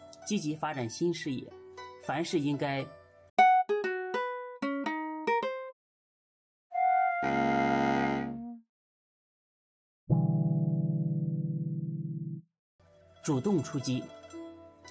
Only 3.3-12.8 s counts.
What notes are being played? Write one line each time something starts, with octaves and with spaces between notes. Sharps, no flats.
F#5
G#4
F#4
B4
C#4
D#4
A#4
C5
F5 F#5
C#2 A#3
B2 D3 E3 G3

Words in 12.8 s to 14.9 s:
主动出击。